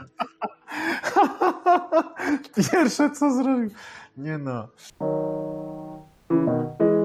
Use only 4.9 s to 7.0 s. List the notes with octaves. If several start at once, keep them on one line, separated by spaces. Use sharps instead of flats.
D#3 F#3
C#3 E3
B2 D#3
E3 G#3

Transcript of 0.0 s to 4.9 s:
Pierwsze co zrobił. Nie no,